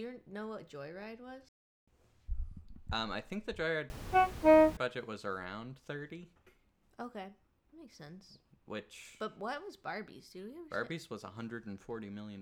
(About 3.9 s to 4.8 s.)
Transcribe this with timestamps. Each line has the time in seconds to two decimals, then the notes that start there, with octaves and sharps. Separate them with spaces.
4.14 F#4
4.45 D#4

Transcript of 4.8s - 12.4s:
budget was around 30. Okay, makes sense. which But what was Barbie's? Do we ever say- Barbie's was 140 million